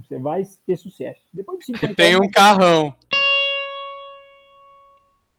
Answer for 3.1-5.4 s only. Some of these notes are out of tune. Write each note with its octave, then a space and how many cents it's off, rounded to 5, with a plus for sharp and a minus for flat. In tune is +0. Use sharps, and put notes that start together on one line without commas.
C#5 +5